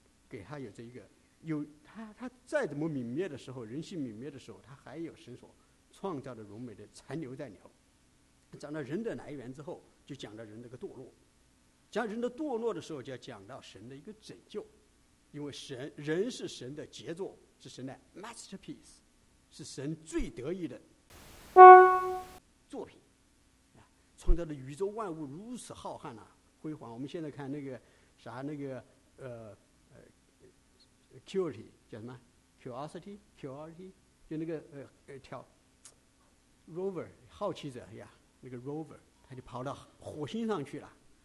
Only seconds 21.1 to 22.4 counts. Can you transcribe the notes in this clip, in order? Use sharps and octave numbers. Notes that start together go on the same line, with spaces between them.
F#4